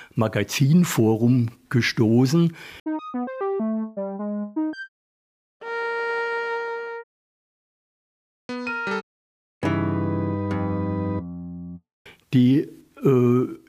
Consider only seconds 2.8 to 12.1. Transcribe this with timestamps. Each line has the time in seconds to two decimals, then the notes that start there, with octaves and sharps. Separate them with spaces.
2.86 D#4
2.99 D#6
3.14 B3
3.27 C5
3.41 G4
3.60 A3
3.97 G3
4.19 G#3
4.56 D#4
4.73 G6
5.64 A#4
8.49 B3
8.67 A#4 D#7
8.87 G3 A4
9.63 G2 C#3 E3 D#4 B4
10.51 F2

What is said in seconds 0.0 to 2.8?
Magazinforum gestoßen,